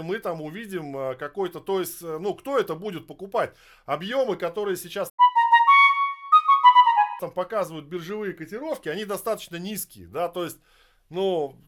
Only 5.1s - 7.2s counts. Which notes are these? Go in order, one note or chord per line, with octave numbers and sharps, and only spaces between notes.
B5
A#5
A#5
C#6
D#6
C#6
B5
B5
A#5
G#5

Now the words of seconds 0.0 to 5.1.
мы там увидим а, какой-то, то есть, ну, кто это будет покупать? Объемы, которые сейчас